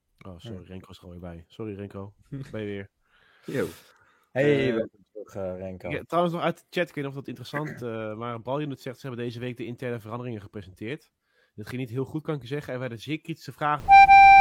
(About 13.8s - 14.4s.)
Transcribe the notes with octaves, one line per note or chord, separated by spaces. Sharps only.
G5
G5